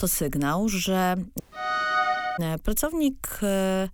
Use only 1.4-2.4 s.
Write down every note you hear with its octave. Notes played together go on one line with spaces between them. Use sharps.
D#5 F#5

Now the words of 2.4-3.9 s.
pracownik